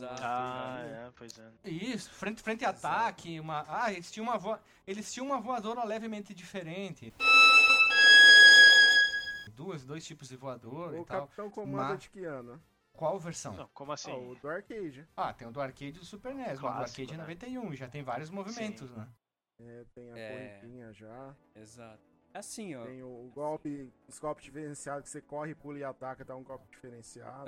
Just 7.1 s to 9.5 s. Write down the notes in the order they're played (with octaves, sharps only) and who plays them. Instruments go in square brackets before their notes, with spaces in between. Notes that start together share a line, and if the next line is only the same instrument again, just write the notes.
[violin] E6
G#6